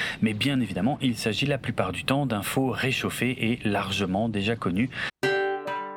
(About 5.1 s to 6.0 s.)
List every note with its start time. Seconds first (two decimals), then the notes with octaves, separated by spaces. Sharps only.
5.23 D3 G4
5.67 G3